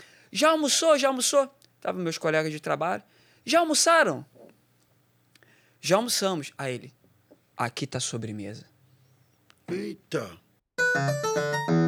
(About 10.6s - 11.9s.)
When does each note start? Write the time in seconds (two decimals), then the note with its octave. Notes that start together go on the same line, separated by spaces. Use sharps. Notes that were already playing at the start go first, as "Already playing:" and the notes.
10.79 B4
10.95 C#3
11.08 D5
11.24 A4
11.36 D3
11.53 A#5
11.68 E2